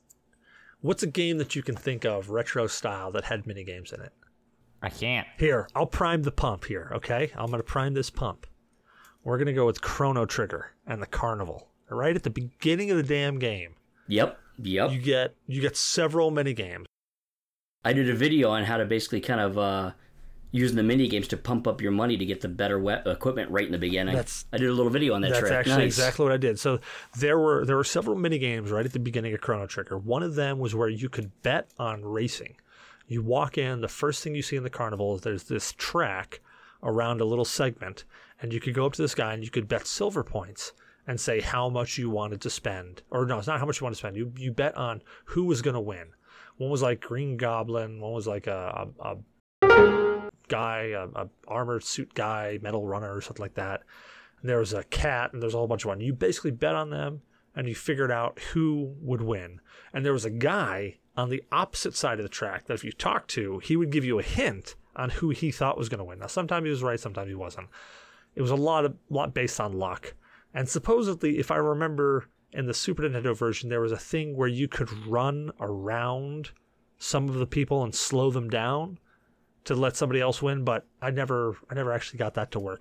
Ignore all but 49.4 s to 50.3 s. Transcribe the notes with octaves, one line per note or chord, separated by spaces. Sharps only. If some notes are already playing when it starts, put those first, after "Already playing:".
G4
A#4
G#3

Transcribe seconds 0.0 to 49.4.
What's a game that you can think of retro style that had mini games in it? I can't. Here, I'll prime the pump here, okay? I'm going to prime this pump. We're going to go with Chrono Trigger and the Carnival. Right at the beginning of the damn game, Yep, yep. you get you get several mini games. I did a video on how to basically kind of uh, using the mini games to pump up your money to get the better we- equipment right in the beginning. That's- I did a little video on that That's trick. actually Nice. exactly what I did. So there were there were several mini games right at the beginning of Chrono Trigger. One of them was where you could bet on racing. You walk in, the first thing you see in the carnival is there's this track around a little segment, and you could go up to this guy and you could bet silver points and say how much you wanted to spend. Or no, it's not how much you want to spend. You you bet on who was going to win. One was like Green Goblin. One was like a, a, a